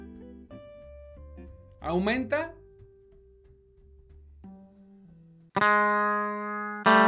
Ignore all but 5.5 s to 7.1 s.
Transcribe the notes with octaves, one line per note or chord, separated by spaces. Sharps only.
G3
G#3
G3 A3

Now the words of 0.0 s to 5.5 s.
aumenta,